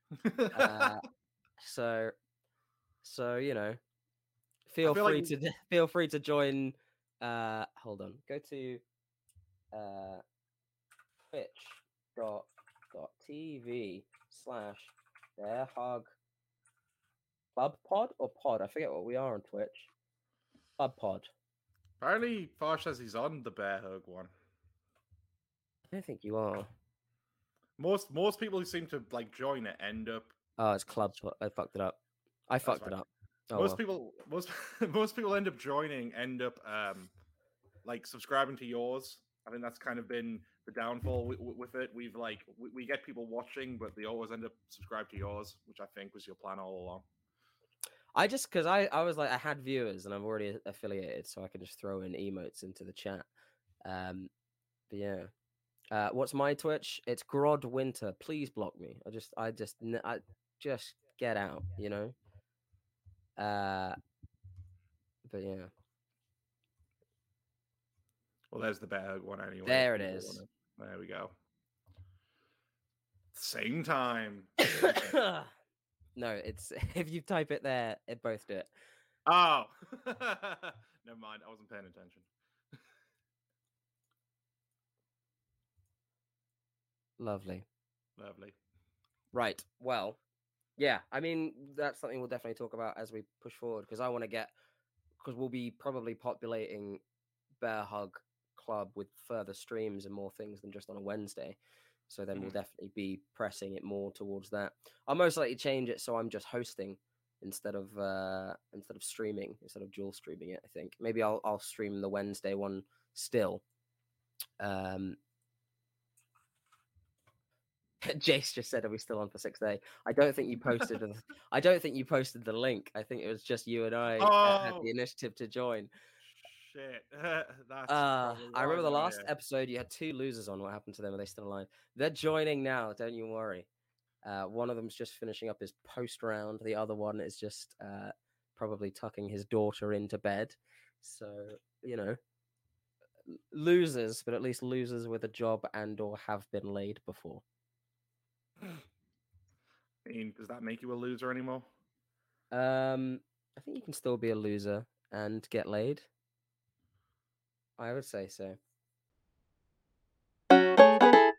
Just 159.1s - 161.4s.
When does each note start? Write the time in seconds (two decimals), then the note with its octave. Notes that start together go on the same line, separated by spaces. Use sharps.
160.50 F#3 C#4 F#4
160.77 A3 G#4 C#5
161.01 B3 G#4 A#4 B4
161.13 E4 G#4 A4